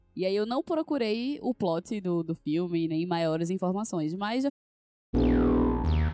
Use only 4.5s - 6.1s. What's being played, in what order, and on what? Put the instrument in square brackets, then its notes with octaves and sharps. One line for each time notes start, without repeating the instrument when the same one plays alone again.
[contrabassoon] E1 [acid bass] A#1
[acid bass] D#2